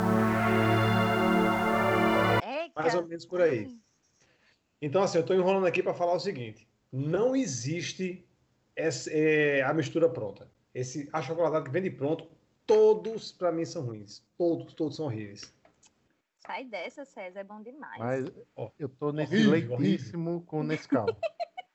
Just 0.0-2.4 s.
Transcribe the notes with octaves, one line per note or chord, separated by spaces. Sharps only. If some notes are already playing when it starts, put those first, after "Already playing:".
Already playing: A2 F#3 A3
F5
D5
B4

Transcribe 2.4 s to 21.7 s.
Eita. Mais ou menos por aí. Então, assim, eu estou enrolando aqui para falar o seguinte: não existe essa, é, a mistura pronta. Esse achocolatado que vende pronto, todos para mim são ruins. Todos, todos são horríveis. Sai dessa, César, é bom demais. Mas Ó, eu tô nesse horrível, leitíssimo com Nescau.